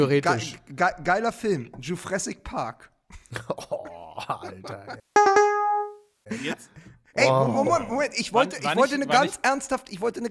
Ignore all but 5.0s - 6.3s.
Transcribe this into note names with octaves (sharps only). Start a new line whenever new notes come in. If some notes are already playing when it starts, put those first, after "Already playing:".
G#4
G4
G#4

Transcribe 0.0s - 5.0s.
theoretisch. Ge ge geiler Film. Jurassic Park. Oh, Alter.